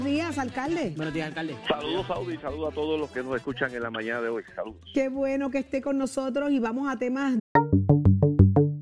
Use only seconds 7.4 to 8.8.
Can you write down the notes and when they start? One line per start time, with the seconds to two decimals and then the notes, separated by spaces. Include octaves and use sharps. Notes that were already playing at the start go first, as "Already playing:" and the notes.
7.55 D3 A#4
7.73 G2
7.89 D3
8.05 G2
8.23 D3
8.39 G2
8.56 D3